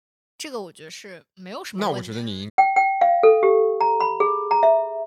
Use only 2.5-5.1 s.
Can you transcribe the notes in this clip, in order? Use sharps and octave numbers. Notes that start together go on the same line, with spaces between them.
G5
G5
F5
A4
G4
A#5
B5
G#4
A#5
E5